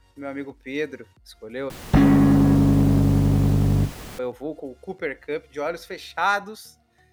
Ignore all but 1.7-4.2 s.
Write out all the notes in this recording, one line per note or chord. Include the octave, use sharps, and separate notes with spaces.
G1 G#3 C#4